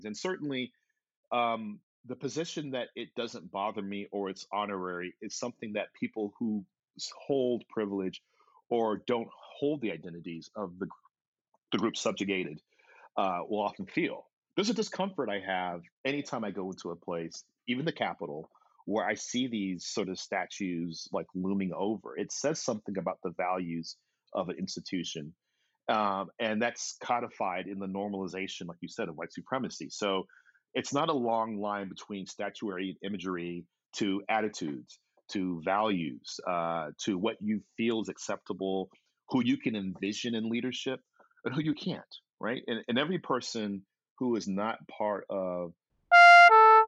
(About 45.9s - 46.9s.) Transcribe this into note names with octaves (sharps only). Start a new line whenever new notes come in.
F5
A4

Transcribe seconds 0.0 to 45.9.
And certainly, um, the position that it doesn't bother me or it's honorary is something that people who hold privilege or don't hold the identities of the, the group subjugated uh, will often feel. There's a discomfort I have anytime I go into a place, even the Capitol, where I see these sort of statues like looming over. It says something about the values of an institution. Um, and that's codified in the normalization, like you said, of white supremacy. So it's not a long line between statuary imagery to attitudes, to values, uh, to what you feel is acceptable, who you can envision in leadership, and who you can't, right? And, and every person who is not part of